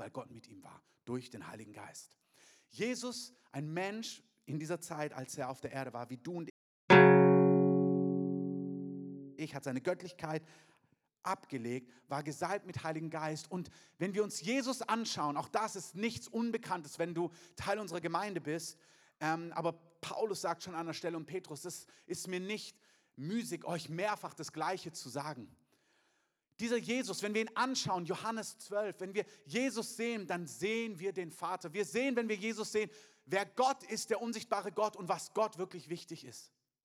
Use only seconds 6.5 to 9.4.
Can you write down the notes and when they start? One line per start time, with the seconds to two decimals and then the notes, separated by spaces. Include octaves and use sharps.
6.90 C#3 F#3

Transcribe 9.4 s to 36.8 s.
ich, hat seine Göttlichkeit abgelegt, war gesalbt mit Heiligen Geist. Und wenn wir uns Jesus anschauen, auch das ist nichts Unbekanntes, wenn du Teil unserer Gemeinde bist. Ähm, aber Paulus sagt schon an der Stelle und Petrus, das ist mir nicht müßig, euch mehrfach das Gleiche zu sagen. Dieser Jesus, wenn wir ihn anschauen, Johannes 12, wenn wir Jesus sehen, dann sehen wir den Vater. Wir sehen, wenn wir Jesus sehen, wer Gott ist, der unsichtbare Gott und was Gott wirklich wichtig ist.